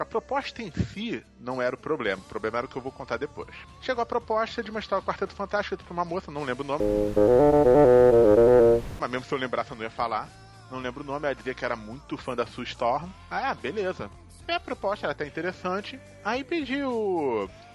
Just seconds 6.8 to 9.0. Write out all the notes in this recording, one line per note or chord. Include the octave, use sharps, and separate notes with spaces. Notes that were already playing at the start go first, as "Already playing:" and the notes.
Already playing: G#2
G#2
B2
D3
D3
B2
D3
B2
A#2
G#2
A#2
B2
A#2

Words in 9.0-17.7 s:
mas mesmo se eu lembrasse eu não ia falar. Não lembro o nome, ela dizia que era muito fã da Sue Storm. Ah, beleza. É, a proposta era até interessante. Aí pedi o,